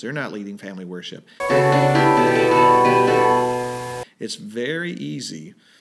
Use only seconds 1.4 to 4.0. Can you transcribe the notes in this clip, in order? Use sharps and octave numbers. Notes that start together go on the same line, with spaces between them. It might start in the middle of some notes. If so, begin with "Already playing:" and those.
Already playing: B3 C#5
C#3 F#4 A4
C#3 D4 F#4
B3 E4 G4
B2 A4
G4
B3 F#4 A4
F#4 A4
G3
B2 G4 B4
B2 F#4 A4